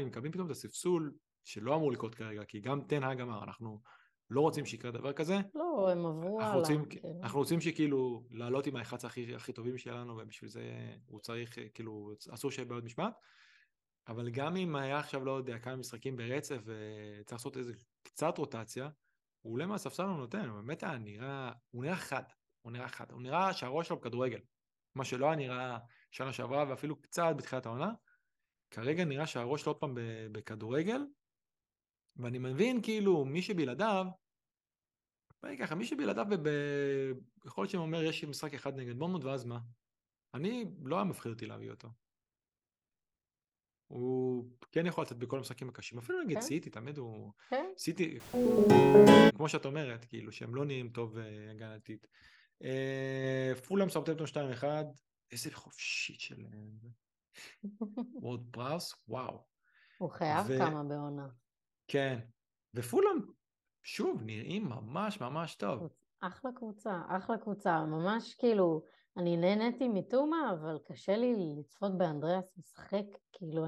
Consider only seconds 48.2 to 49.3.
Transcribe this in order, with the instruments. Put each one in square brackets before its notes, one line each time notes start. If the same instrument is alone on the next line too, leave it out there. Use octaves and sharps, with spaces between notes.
[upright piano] B3
A3
G#3
[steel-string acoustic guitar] C#3 [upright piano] F#3
[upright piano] G#3
[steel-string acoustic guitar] E3 A3 C#4 E4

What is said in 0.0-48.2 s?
אם מקבלים פתאום את הספסול, שלא אמור לקרות כרגע, כי גם תנהג אמר, אנחנו לא רוצים שיקרה דבר כזה. לא, הם עברו הלאה. רוצים, כן. אנחנו רוצים שכאילו לעלות עם ה-11 הכי, הכי טובים שלנו, ובשביל זה הוא צריך, כאילו, אסור שיהיה בעיות משמעת. אבל גם אם היה עכשיו, לא יודע, כמה משחקים ברצף, וצריך לעשות איזה קצת רוטציה, הוא עולה מהספסל הוא נותן, הוא באמת היה נראה, הוא נראה חד, הוא נראה חד, הוא נראה שהראש שלו בכדורגל. מה שלא היה נראה שנה שעברה ואפילו קצת בתחילת העונה. כרגע נראה שהראש לא עוד פעם בכדורגל, ואני מבין כאילו מי שבלעדיו, בואי ככה, מי שבלעדיו, ב... יכול להיות שאומר יש משחק אחד נגד בורמוט ואז מה? אני, לא היה מפחיד אותי להביא אותו. הוא כן יכול לתת בכל המשחקים הקשים, אפילו נגד כן. סיטי, תמיד הוא... כן. סיטי,